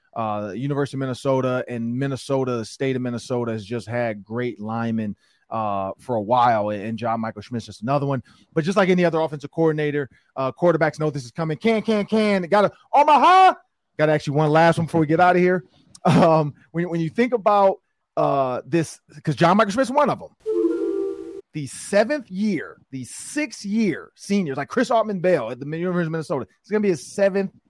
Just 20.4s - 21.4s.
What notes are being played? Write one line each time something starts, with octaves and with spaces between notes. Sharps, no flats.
A4
F4
E4
A#4
G4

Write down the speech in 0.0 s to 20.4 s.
uh, University of Minnesota and Minnesota, the state of Minnesota has just had great linemen uh, for a while, and John Michael Schmitz just another one. But just like any other offensive coordinator, uh, quarterbacks know this is coming. Can, can, can. Got to Omaha. Got actually one last one before we get out of here. Um, when, when you think about uh, this, because John Michael Schmitz one of them.